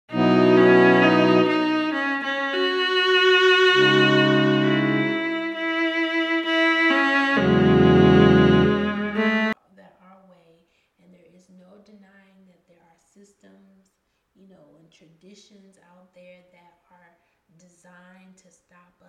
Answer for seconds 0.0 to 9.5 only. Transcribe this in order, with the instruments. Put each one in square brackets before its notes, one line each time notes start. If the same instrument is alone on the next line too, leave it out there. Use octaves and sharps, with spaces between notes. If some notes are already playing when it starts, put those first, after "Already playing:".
[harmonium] B2 F#3 B3 E4 [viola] D#4
[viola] C#4
D#4
D#4
C#4
C#4
F#4
[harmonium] C#3 G#3 D#4
[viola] E4
E4
E4
C#4
[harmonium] E2 C#3 F#3 [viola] G#3
[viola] A3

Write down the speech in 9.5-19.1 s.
that our way, and there is no denying that there are systems, you know, and traditions out there that are designed to stop